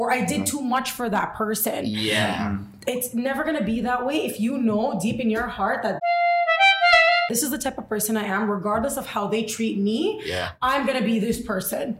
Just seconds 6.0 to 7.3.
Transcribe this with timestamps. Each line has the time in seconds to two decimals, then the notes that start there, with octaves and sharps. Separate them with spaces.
6.02 F5
6.46 E5
6.58 G5
6.81 F5
6.93 E5
7.08 F5